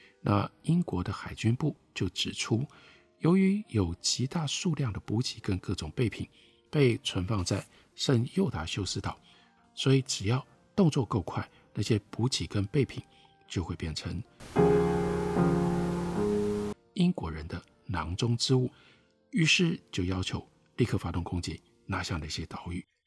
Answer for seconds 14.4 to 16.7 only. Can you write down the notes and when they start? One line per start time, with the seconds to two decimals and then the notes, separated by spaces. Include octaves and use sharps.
14.56 D#2 C#3 F3 G#4
15.36 D#2 C#3 F3
16.16 G#2 G#3